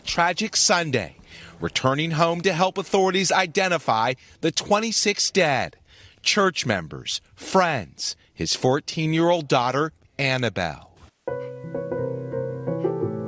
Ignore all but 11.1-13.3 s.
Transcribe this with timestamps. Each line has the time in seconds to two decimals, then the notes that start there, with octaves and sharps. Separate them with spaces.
11.28 C3 B4 C#5
11.63 E3
11.74 B4 C#5
11.92 B4
11.97 C3 A#4 C5
12.32 C3 A#4 C5
12.67 E3 B4 C#5
12.84 G4 A4
13.01 A2 G4 A4